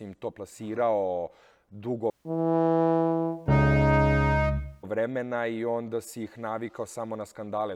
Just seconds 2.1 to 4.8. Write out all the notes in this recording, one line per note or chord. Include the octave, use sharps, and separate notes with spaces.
E3
C#2 C#3 D#4